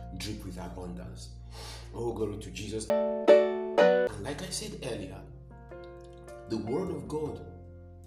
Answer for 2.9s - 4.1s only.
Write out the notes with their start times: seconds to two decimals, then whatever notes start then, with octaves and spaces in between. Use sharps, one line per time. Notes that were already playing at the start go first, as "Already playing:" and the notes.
Already playing: A3 F#4 A4 D5
3.28 A3 F#4 A4 D5
3.78 F#3 B3 F#4 B4 D5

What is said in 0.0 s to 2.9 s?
drip with abundance. Oh, glory to Jesus.